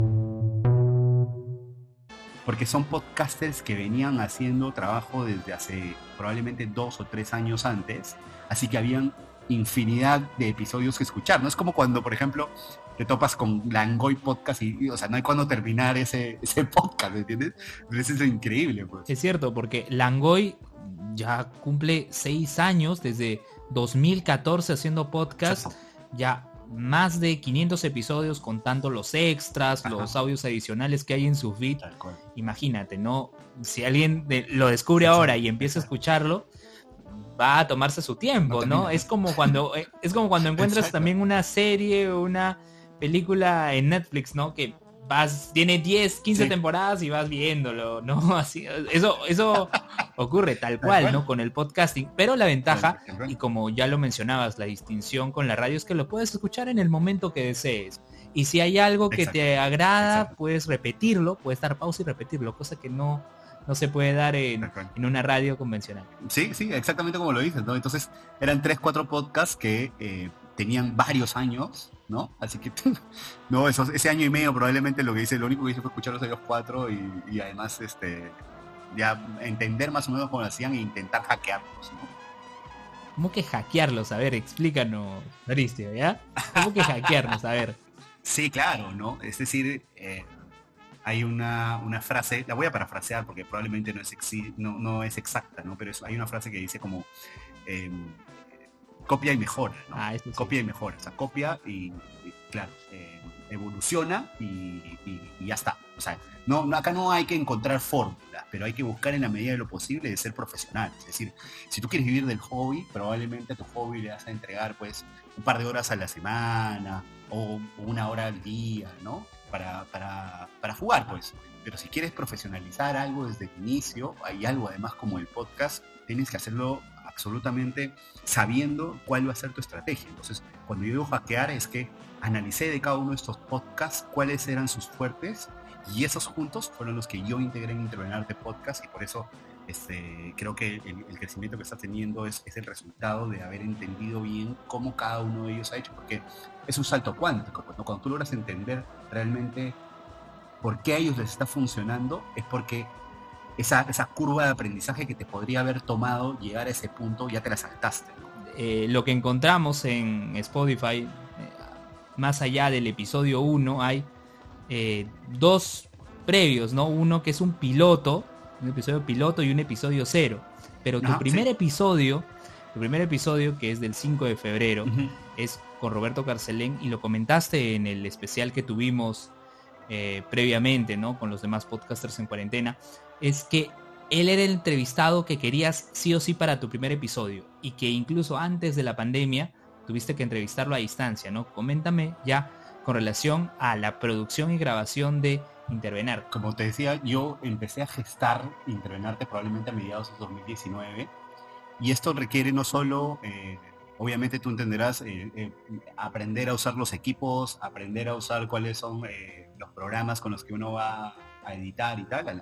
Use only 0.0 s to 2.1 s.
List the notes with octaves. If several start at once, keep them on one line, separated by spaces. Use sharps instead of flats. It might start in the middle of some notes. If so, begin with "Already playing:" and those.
Already playing: A2
B2